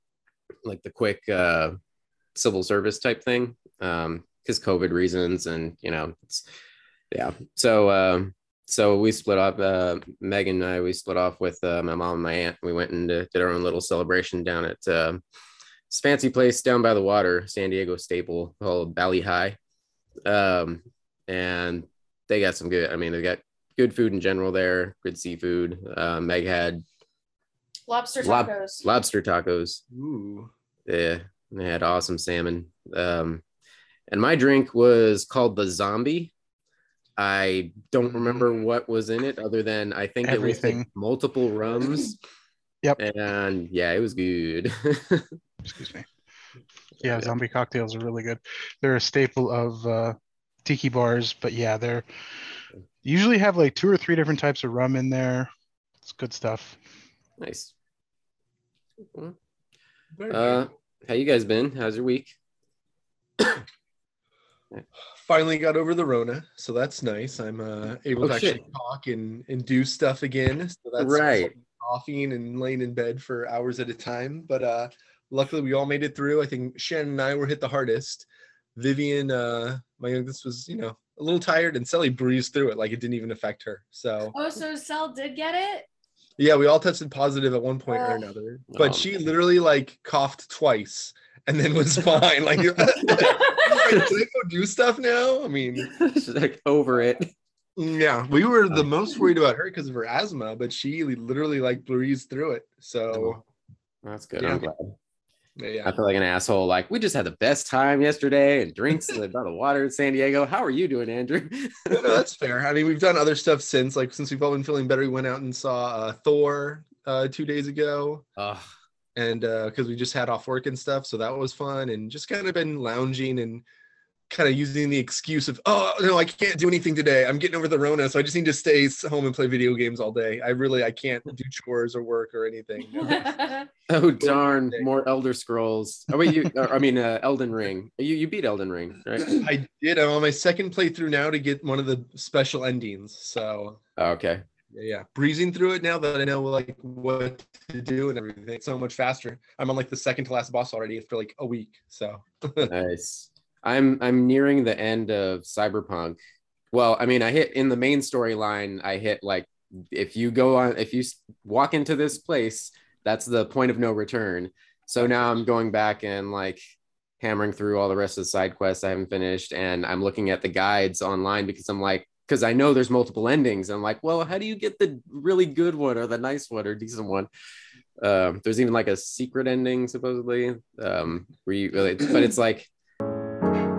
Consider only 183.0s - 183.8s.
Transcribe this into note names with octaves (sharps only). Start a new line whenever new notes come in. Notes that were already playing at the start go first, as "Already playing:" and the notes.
Already playing: A2 G#3 C#4
F#2 D#3 A3 D#4 G#4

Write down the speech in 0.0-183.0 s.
like the quick uh, civil service type thing, um, because COVID reasons, and you know, it's yeah. So, um, so we split up. Uh, Megan and I we split off with uh, my mom and my aunt. We went and did our own little celebration down at uh, this fancy place down by the water, San Diego staple called Valley High um, and they got some good. I mean, they got good food in general there, good seafood. Uh, Meg had Lobster Lob- tacos. lobster tacos. Ooh. Yeah, they had awesome salmon. Um, and my drink was called the Zombie. I don't remember what was in it, other than I think it was Everything. like multiple rums. Yep. And yeah, it was good. Excuse me. Yeah, zombie cocktails are really good. They're a staple of uh, tiki bars, but yeah, they're usually have like two or three different types of rum in there. It's good stuff. nice. Uh, how you guys been? How's your week? Finally got over the Rona, so that's nice. I'm uh, able Oh, to shit. actually talk and, and do stuff again. So that's Right. Coughing and laying in bed for hours at a time. But uh, luckily, we all made it through. I think Shannon and I were hit the hardest. Vivian, uh, my youngest, was you know a little tired, and Sally breezed through it like it didn't even affect her. So Oh, so Cell did get it? yeah, we all tested positive at one point or Oh. another. But Oh, she man. literally like coughed twice and then was fine. like, can I go do stuff now? I mean, She's like over it. yeah, we were the most worried about her because of her asthma, but she literally like breezed through it. So That's good. Yeah. I'm glad. Yeah, I feel like an asshole. Like we just had the best time yesterday and drinks by the water in San Diego. How are you doing, Andrew? no, that's fair. I mean, we've done other stuff since, like since we've all been feeling better. We went out and saw uh, Thor uh, two days ago. Ugh. and because we just had off work and stuff, so that was fun, and just kind of been lounging and kind of using the excuse of, oh no, I can't do anything today. I'm getting over the Rona, so I just need to stay home and play video games all day. I really, I can't do chores or work or anything. oh darn! More Elder Scrolls. Oh wait, you. I mean, uh, Elden Ring. You you beat Elden Ring, right? I did. I'm on my second playthrough now to get one of the special endings. So Oh, okay. yeah, yeah, breezing through it now that I know like what to do and everything. It's so much faster. I'm on like the second to last boss already for like a week. So Nice. I'm I'm nearing the end of Cyberpunk. Well, I mean, I hit in the main storyline. I hit like if you go on, if you walk into this place, that's the point of no return. So now I'm going back and like hammering through all the rest of the side quests I haven't finished, and I'm looking at the guides online because I'm like, because I know there's multiple endings. I'm like, well, how do you get the really good one or the nice one or decent one? Um, there's even like a secret ending supposedly, um, where you, but it's like